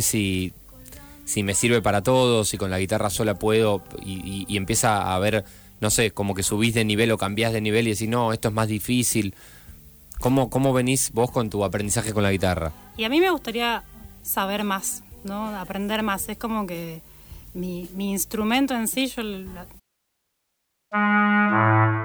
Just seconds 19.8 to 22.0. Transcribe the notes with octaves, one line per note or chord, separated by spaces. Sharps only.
G#3
A2